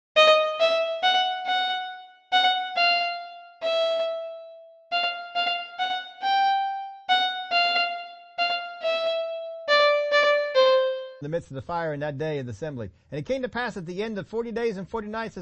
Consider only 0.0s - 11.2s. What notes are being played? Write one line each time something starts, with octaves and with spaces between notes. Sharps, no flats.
D#5
E5
F#5
F#5
F#5
F5
E5
F5
F5
F#5
G5
F#5
F5
F5
E5
D5
D5
C5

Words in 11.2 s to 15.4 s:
the midst of the fire in that day of the assembly. And it came to pass at the end of forty days and forty nights that